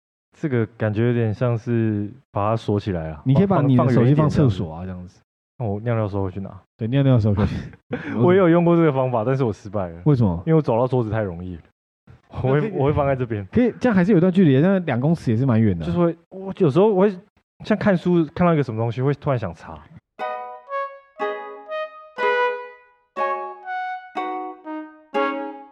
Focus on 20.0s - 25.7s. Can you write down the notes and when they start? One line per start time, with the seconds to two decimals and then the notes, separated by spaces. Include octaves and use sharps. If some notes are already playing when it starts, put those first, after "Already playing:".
20.19 B4 D#5 F#5 B5
20.69 C#5
21.18 C#4 G#4 B4 D#5
21.69 D#5
22.18 G#4 B4 D#5 B5
23.17 F#4 C#5 D#5 G#5
23.66 F#5
24.15 D#4 F#4 B4 F#5
24.65 D#4
25.14 C#4 D#4 G#4 C#5 G#5